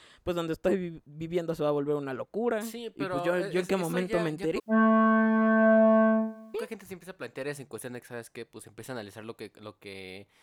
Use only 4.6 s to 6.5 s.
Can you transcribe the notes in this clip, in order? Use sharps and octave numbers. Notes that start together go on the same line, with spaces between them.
A3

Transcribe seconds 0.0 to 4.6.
pues donde estoy vi- viviendo se va a volver una locura. Sí, Y, pero pues yo, es- yo en qué momento ya- me ya enteré.